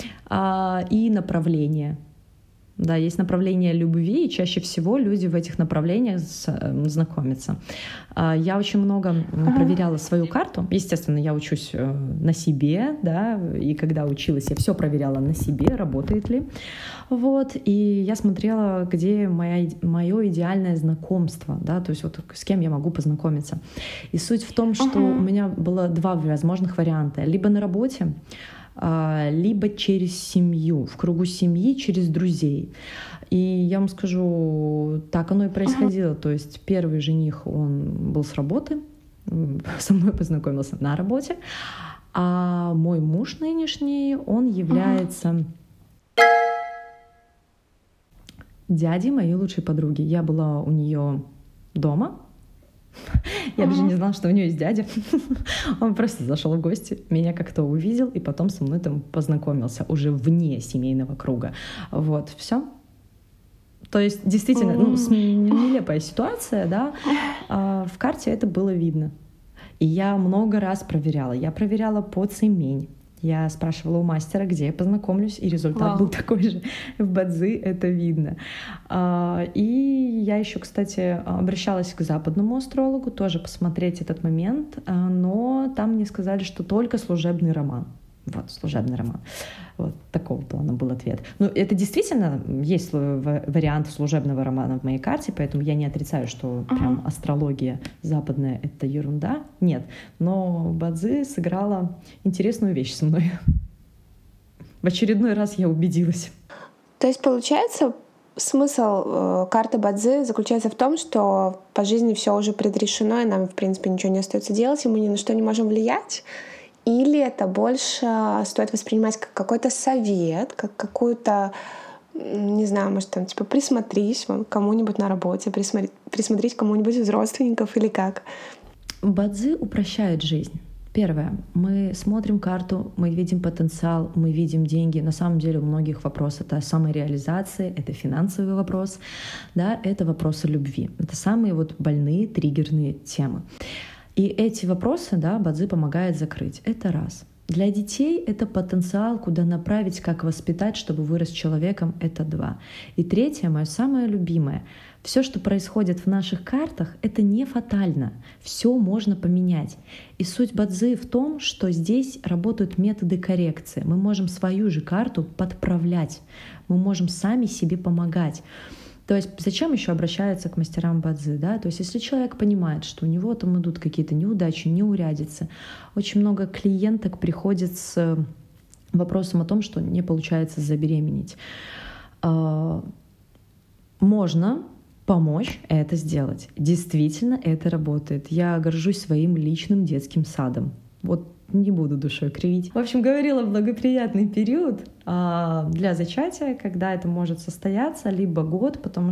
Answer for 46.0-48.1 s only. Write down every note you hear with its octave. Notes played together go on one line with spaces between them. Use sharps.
A#4 F5 G#5 E6 G#6 B6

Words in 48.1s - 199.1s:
дядей моей лучшей подруги. Я была у нее дома, я даже не знала, что у нее есть дядя. Он просто зашел в гости, меня как-то увидел и потом со мной там познакомился уже вне семейного круга. Вот, все. То есть действительно, ну, нелепая ситуация, да. А в карте это было видно. И я много раз проверяла. Я проверяла по цемень. Я спрашивала у мастера, где я познакомлюсь, и результат Вау. был такой же. В Бадзи это видно. А, и я еще, кстати, обращалась к западному астрологу, тоже посмотреть этот момент, а, но там мне сказали, что только служебный роман. Вот, служебный роман. Вот такого плана был ответ. Ну, это действительно есть вариант служебного романа в моей карте, поэтому я не отрицаю, что uh-huh. прям астрология западная— это ерунда. Нет. Но Бадзи сыграла интересную вещь со мной. В очередной раз я убедилась. То есть, получается, смысл э, карты Бадзи заключается в том, что по жизни все уже предрешено, и нам, в принципе, ничего не остается делать, и мы ни на что не можем влиять. Или это больше стоит воспринимать как какой-то совет, как какую-то не знаю, может, там, типа, присмотрись кому-нибудь на работе, присмотри, присмотрись кому-нибудь из родственников или как? Бадзи упрощает жизнь. Первое. Мы смотрим карту, мы видим потенциал, мы видим деньги. На самом деле у многих вопрос это самореализация, это финансовый вопрос, да, это вопросы любви. Это самые вот больные, триггерные темы. И эти вопросы да, Бадзи помогает закрыть. Это раз. Для детей это потенциал, куда направить, как воспитать, чтобы вырос человеком, это два. И третье, мое самое любимое. Все, что происходит в наших картах, это не фатально. Все можно поменять. И суть Бадзи в том, что здесь работают методы коррекции. Мы можем свою же карту подправлять. Мы можем сами себе помогать. То есть зачем еще обращаются к мастерам бадзи, да? То есть если человек понимает, что у него там идут какие-то неудачи, неурядицы, очень много клиенток приходит с вопросом о том, что не получается забеременеть. А, можно помочь это сделать. Действительно, это работает. Я горжусь своим личным детским садом. Вот не буду душой кривить. В общем, говорила благоприятный период а, для зачатия, когда это может состояться, либо год, потому